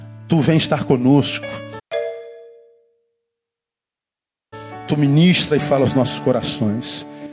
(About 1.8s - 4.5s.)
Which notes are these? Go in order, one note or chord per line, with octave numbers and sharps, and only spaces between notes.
A#4 D5 E5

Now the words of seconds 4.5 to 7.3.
Tu ministra e fala aos nossos corações.